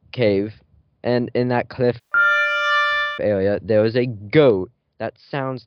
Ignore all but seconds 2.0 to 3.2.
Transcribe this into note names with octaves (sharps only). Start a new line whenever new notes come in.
D5 F6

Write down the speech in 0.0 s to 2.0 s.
cave and in that cliff